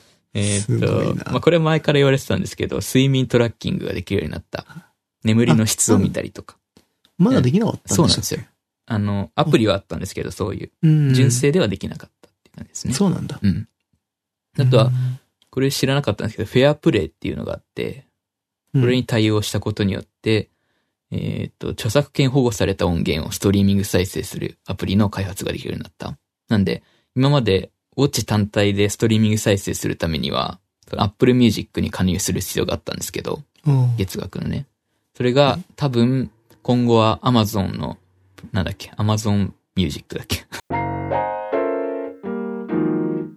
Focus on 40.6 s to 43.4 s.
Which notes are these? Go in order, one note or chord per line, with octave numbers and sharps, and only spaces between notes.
F#1 F5 A#5 C7
C5 D#5 F#5 G#5 A#5
C#4 F4 A4 A#4 C5 E5
G3 A#3
D#3 F3 F#3 G#3 A#3 D#4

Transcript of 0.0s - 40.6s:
えーすっと、まあ、これ前から言われてたんですけど、睡眠トラッキングができるようになった。眠りの質を見たりとか。まだできなかったんそうなんですよ。あの、アプリはあったんですけど、そういう、うん。純正ではできなかったっていう感じですね。そうなんだ。うん。あとは、これ知らなかったんですけど、フェアプレイっていうのがあって、うん、これに対応したことによって、えーっと、著作権保護された音源をストリーミング再生するアプリの開発ができるようになった。なんで、今まで、ウォッチ単体でストリーミング再生するためには、Apple Music に加入する必要があったんですけど、月額のね。それが多分、今後は Amazon の、なんだっけ、Amazon Music だっけ？